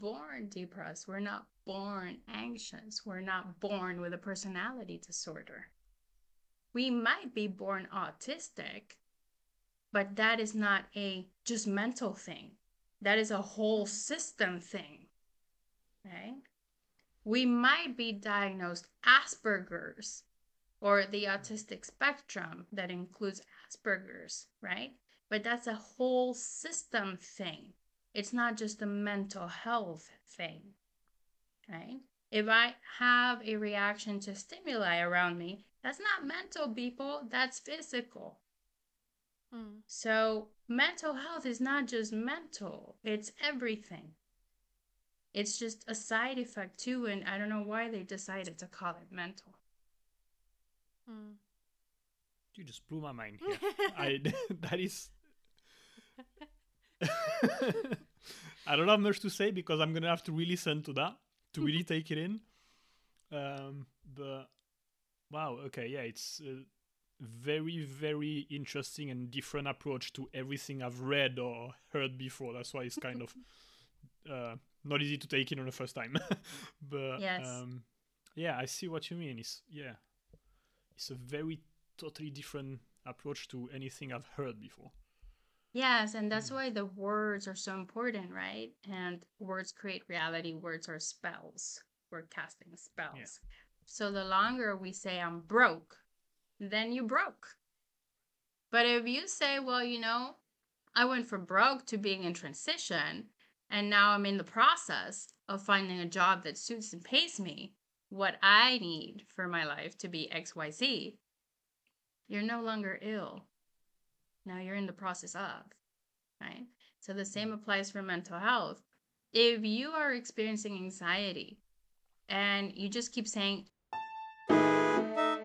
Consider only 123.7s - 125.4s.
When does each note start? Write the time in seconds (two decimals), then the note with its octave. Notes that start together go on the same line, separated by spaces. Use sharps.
123.93 A5
124.49 A#2 E3 A3 D#4 G#4 B4
124.97 A3
125.17 D#4 E5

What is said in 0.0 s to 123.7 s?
born depressed. We're not born anxious. We're not born with a personality disorder. We might be born autistic, but that is not a just mental thing. That is a whole system thing. Right? We might be diagnosed Asperger's or the autistic spectrum that includes Asperger's, right? But that's a whole system thing. It's not just a mental health thing, right? If I have a reaction to stimuli around me, that's not mental, people, that's physical. Mm. So, mental health is not just mental, it's everything. It's just a side effect too, and I don't know why they decided to call it mental. Mm. You just blew my mind here. I that is. I don't have much to say because I'm gonna have to re-listen to that to really take it in. Um, but wow, okay, yeah, it's a very, very interesting and different approach to everything I've read or heard before. That's why it's kind of uh, not easy to take in on the first time. but Yes. um, yeah, I see what you mean. It's yeah, it's a very totally different approach to anything I've heard before. Yes, and that's why the words are so important, right? And words create reality, words are spells. We're casting spells. So the longer we say I'm broke, then you broke. But if you say, well, you know, I went from broke to being in transition, and now I'm in the process of finding a job that suits and pays me what I need for my life to be XYZ, you're no longer ill. Now you're in the process of, right? So the same mm-hmm. applies for mental health. If you are experiencing anxiety and you just keep saying,